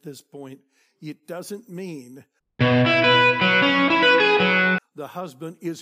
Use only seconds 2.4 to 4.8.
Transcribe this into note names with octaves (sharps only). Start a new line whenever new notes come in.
B2
E4
B4
F#3
C#4
E4
B4
G#4
F#3